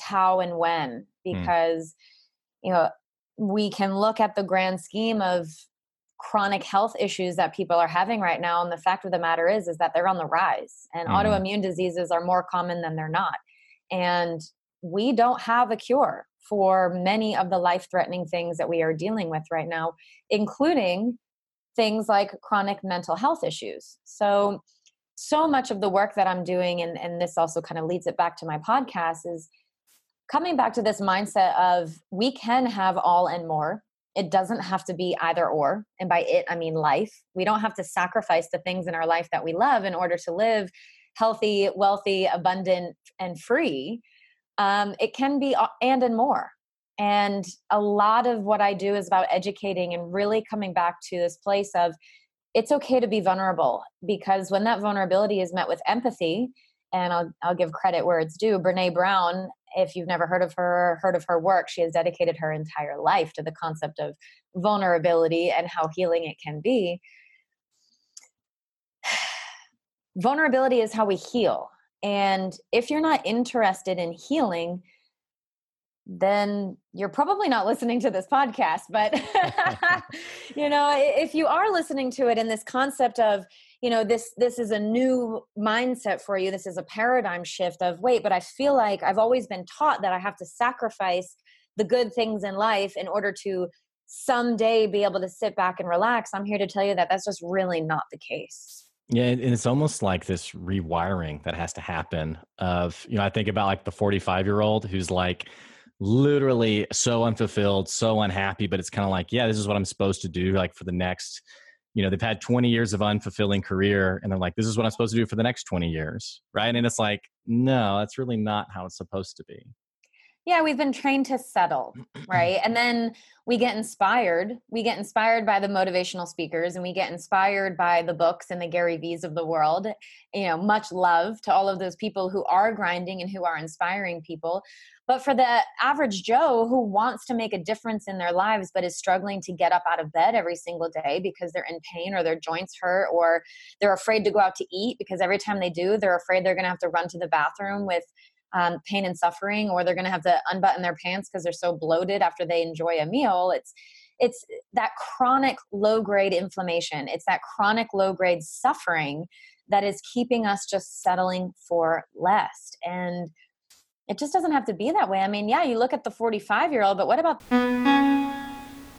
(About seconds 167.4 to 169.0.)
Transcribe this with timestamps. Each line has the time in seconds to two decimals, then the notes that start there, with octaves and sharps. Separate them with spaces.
167.51 B3
167.85 C#4